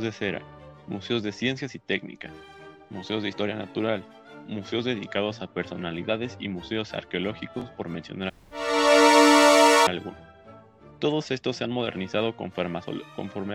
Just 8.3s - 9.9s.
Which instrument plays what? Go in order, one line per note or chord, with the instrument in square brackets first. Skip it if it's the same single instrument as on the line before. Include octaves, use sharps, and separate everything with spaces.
[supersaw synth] D4 A#4 D5 E5 A#5 C#6